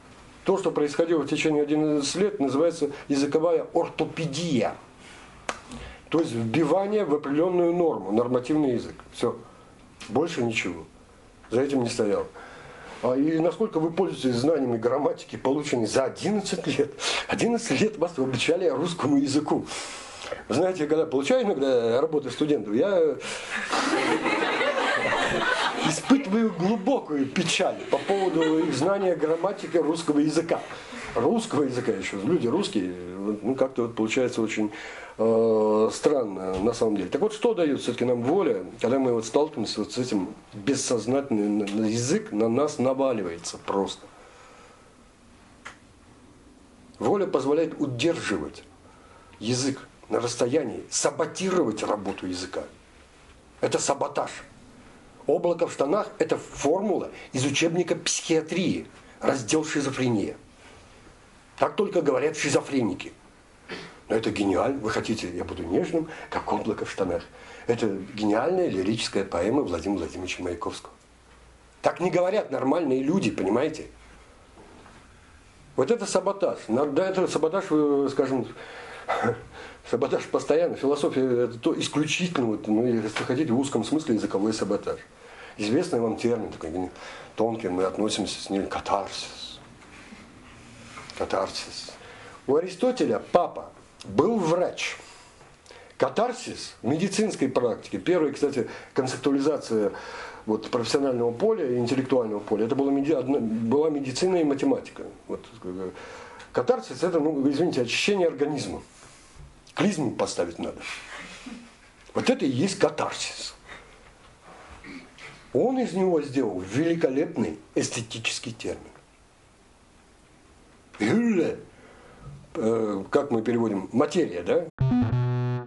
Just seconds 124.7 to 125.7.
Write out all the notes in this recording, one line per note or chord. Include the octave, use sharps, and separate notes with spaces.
C3
B3
A2
B2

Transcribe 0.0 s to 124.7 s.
То, что происходило в течение 11 лет, называется языковая ортопедия. То есть вбивание в определенную норму, нормативный язык. Все. Больше ничего. За этим не стоял. А И насколько вы пользуетесь знаниями грамматики, полученными за 11 лет. 11 лет вас обучали русскому языку. Вы знаете, когда получаю иногда работы студентов, я испытываю глубокую печаль по поводу их знания грамматики русского языка. Русского языка еще. Люди русские, ну как-то вот получается очень э, странно на самом деле. Так вот, что дает все-таки нам воля, когда мы вот сталкиваемся вот с этим бессознательным язык на нас наваливается просто. Воля позволяет удерживать язык на расстоянии, саботировать работу языка. Это саботаж. Облако в штанах– это формула из учебника психиатрии, раздел шизофрения. Так только говорят шизофреники. Но это гениально. Вы хотите, я буду нежным, как облако в штанах. Это гениальная лирическая поэма Владимира Владимировича Маяковского. Так не говорят нормальные люди, понимаете? Вот это саботаж. Да, это саботаж, скажем, саботаж постоянно. Философия это то исключительно, вот, ну, если хотите, в узком смысле языковой саботаж. Известный вам термин, такой тонкий, мы относимся с ним катарсис. Катарсис. У Аристотеля папа был врач. Катарсис в медицинской практике, первая, кстати, концептуализация вот, профессионального поля, интеллектуального поля, это была, меди... была медицина и математика. Вот, катарсис это, ну, извините, очищение организма. Клизму поставить надо. Вот это и есть катарсис. Он из него сделал великолепный эстетический термин. Гюлле, э, как мы переводим, материя, да?